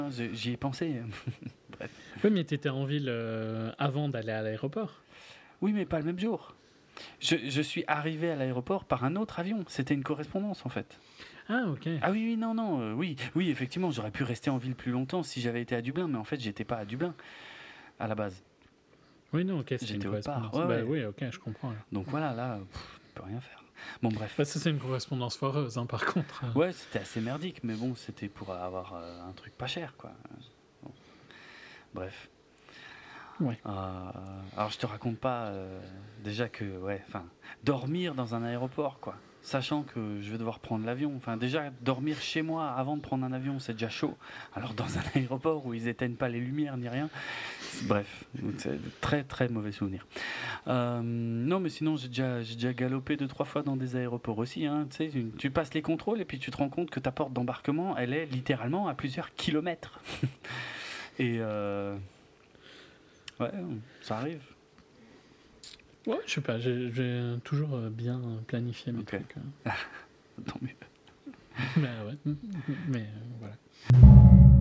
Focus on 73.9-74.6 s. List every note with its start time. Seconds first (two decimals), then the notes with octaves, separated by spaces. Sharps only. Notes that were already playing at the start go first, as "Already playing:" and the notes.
Already playing: B2
74.03 C#2 G3
74.25 F#3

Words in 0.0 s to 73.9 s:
hein. J'y ai pensé. Oui, mais t'étais en ville euh, avant d'aller à l'aéroport. Oui, mais pas le même jour. Je, je suis arrivé à l'aéroport par un autre avion. C'était une correspondance en fait. Ah, ok. Ah oui, oui, non, non, euh, oui, oui, effectivement, j'aurais pu rester en ville plus longtemps si j'avais été à Dublin, mais en fait, j'étais pas à Dublin à la base. Oui, non, ok, c'était une correspondance. part, ouais, bah ouais. oui, ok, je comprends. Donc voilà, là, pff, on peut rien faire. Bon, bref. Bah, ça, c'est une correspondance foireuse, hein, par contre. Ouais, c'était assez merdique, mais bon, c'était pour avoir euh, un truc pas cher, quoi. Bon. Bref. Ouais. Euh, alors, je te raconte pas euh, déjà que, ouais, enfin, dormir dans un aéroport, quoi. Sachant que je vais devoir prendre l'avion. Enfin, déjà, dormir chez moi avant de prendre un avion, c'est déjà chaud. Alors, dans un aéroport où ils éteignent pas les lumières ni rien. Bref, c'est très très mauvais souvenir. Euh, non, mais sinon, j'ai déjà, galopé deux, trois fois dans des aéroports aussi. Hein. Tu passes les contrôles et puis tu te rends compte que ta porte d'embarquement, elle est littéralement à plusieurs kilomètres. et. Euh, ouais, ça arrive. Ouais, je sais pas, j'ai toujours euh, bien planifié mes trucs. Tant mieux. Mais ouais, mais euh, voilà.